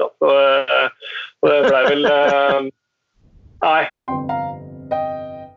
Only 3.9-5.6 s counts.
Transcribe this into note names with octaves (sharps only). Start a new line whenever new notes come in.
G1 F2 C3 G5 C6
F5 A#5
D#5 G5